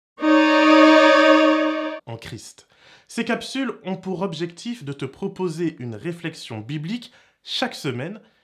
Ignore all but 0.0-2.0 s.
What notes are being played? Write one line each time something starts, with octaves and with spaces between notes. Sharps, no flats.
D#4 C#5 D5